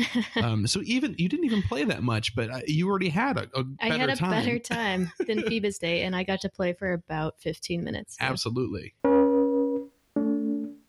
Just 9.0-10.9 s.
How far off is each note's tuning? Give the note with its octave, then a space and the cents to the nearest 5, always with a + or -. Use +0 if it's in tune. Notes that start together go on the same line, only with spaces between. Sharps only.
C#4 +0 B4 -45
A3 +15 D4 -35